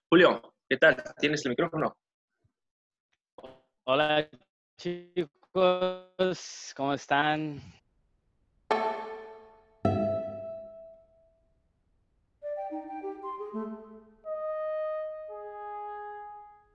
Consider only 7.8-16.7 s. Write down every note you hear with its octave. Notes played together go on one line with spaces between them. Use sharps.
A3 A4
E5
D5
G5
D#4
G5
G4
C6
G#4
A3
D#5
G#4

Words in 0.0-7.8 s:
Julio, ¿qué tal? ¿Tienes el micrófono? Hola chicos, ¿cómo están?